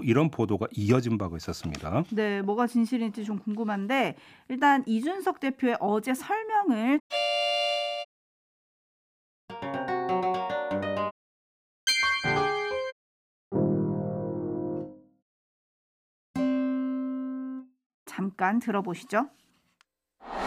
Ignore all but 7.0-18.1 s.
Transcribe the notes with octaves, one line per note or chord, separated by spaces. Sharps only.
D5 F5
A#3
C#3
C3
F#4
F#3
F#3
A#3
D4
G2
D#5
G#3
G6 C7 D7
C#6
A#1 D3 G4
G#4 G5 D6
C5
G#1 A#2 G3
C4 D5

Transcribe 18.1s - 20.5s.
잠깐 들어보시죠.